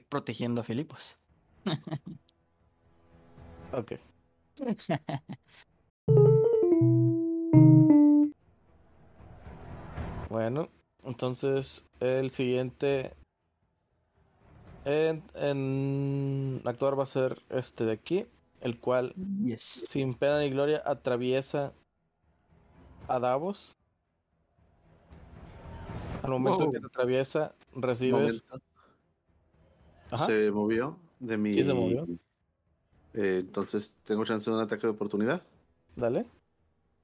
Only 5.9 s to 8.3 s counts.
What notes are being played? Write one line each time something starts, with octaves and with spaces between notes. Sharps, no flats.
C3 D#3 A4
G#4
A4
A#4
A4
F4
E4
B2
C3 D#3 D#4
D4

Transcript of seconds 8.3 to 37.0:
Bueno, entonces el siguiente en, en actuar va a ser este de aquí, el cual Yes. sin pena ni gloria atraviesa a Davos. Al momento Wow. que te atraviesa, recibes. Ajá. Se movió de mi. Sí, se movió. Eh, entonces, ¿tengo chance de un ataque de oportunidad? Dale.